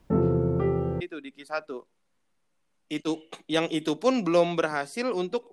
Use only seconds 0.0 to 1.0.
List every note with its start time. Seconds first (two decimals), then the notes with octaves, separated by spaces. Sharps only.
0.10 E2 C3 F3 A4
0.60 G4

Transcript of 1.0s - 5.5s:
yeah. itu di Q1 itu yang itu pun belum berhasil untuk